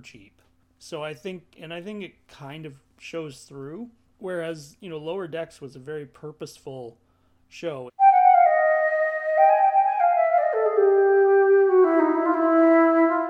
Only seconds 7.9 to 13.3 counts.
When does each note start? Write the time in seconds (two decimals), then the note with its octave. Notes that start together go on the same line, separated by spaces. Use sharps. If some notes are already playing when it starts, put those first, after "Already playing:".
7.99 G5
8.11 F#5
8.22 F#5
8.34 F5
8.46 D#5
9.37 G5
9.49 G#5
9.61 G5
9.73 G5
9.85 G#5
10.00 F5
10.15 E5
10.31 F5
10.38 D5
10.42 D#5
10.53 A4
10.66 G#4
10.76 G4
11.69 F#4
11.84 E4
11.99 D#4
12.15 E4
12.26 F4
12.34 E4
13.08 F4